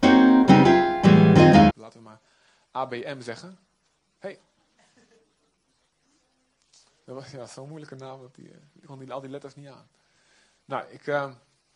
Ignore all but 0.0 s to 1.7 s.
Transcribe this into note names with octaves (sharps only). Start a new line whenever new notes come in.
A#3 C4 D#4 F#4 C#5
C#3 G3 B3 C4 D#4
F4 G#4 E5 G5
A2 E3 G3 G#3 B3
D#3 C4 F4 G#4 D#5
D#2 G#3 D#4 E4 F5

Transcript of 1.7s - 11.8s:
Laten we maar ABM zeggen. Hey. Dat was ja, zo'n moeilijke naam. Dat die, die kon die, al die letters niet aan. Nou, ik, uh,